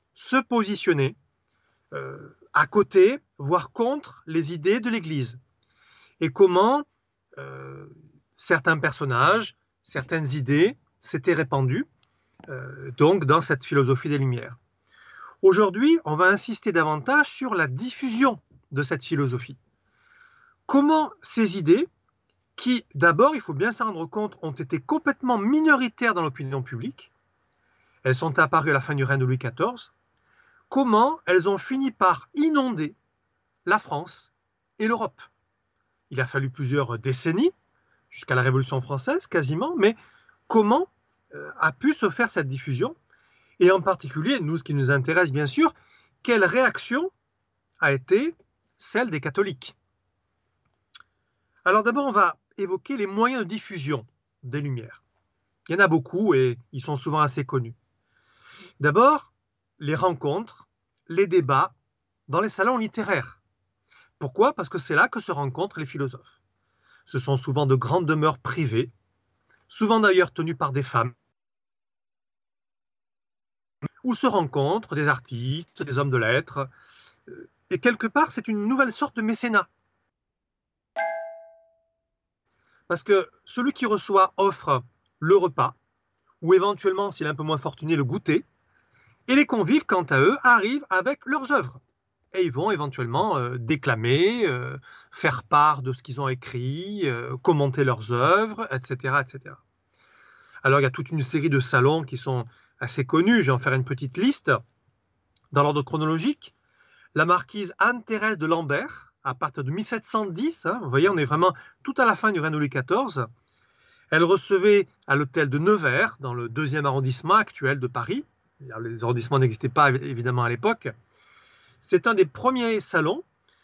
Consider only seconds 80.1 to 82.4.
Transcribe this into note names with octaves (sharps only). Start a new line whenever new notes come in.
E5 G5 G#5 G6 G#6 C7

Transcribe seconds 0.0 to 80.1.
se positionnaient euh, à côté, voire contre les idées de l'Église, et comment euh, certains personnages, certaines idées s'étaient répandues euh, donc dans cette philosophie des Lumières. Aujourd'hui, on va insister davantage sur la diffusion de cette philosophie. Comment ces idées, qui d'abord, il faut bien s'en rendre compte, ont été complètement minoritaires dans l'opinion publique, elles sont apparues à la fin du règne de Louis XIV, comment elles ont fini par inonder la France et l'Europe? Il a fallu plusieurs décennies, jusqu'à la Révolution française quasiment, mais comment euh, a pu se faire cette diffusion? Et en particulier, nous, ce qui nous intéresse bien sûr, quelle réaction a été celle des catholiques? Alors d'abord, on va évoquer les moyens de diffusion des Lumières. Il y en a beaucoup et ils sont souvent assez connus. D'abord, les rencontres, les débats dans les salons littéraires. Pourquoi? Parce que c'est là que se rencontrent les philosophes. Ce sont souvent de grandes demeures privées, souvent d'ailleurs tenues par des femmes, où se rencontrent des artistes, des hommes de lettres. Et quelque part, c'est une nouvelle sorte de mécénat.